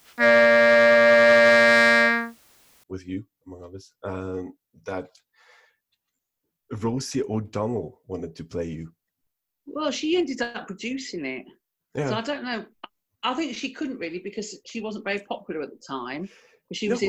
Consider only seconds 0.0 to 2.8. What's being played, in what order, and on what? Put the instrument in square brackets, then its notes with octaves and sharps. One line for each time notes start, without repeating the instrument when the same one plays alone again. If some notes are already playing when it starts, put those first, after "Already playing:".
[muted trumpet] A#3 [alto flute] D5